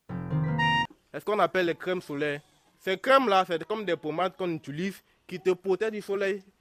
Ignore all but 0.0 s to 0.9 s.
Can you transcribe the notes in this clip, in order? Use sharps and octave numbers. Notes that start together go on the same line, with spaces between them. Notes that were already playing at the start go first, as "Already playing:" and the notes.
F1 G5
D#3 C4 G4
A#3 B4 B6
A#5 C7 D7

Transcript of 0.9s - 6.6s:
est-ce qu'on appelle les crèmes solaires? Ces crèmes-là, c'est comme des pommades qu'on utilise qui te protègent du soleil.